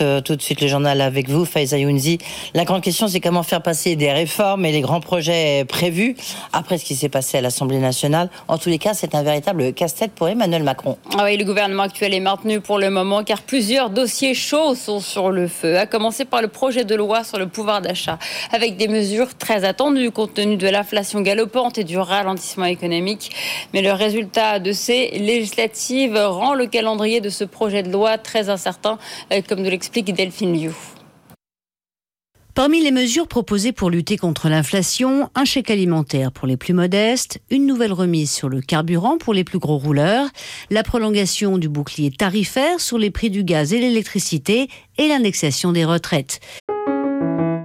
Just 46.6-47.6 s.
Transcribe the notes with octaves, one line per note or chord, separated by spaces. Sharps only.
G#4
C#4
C#4
E3
E3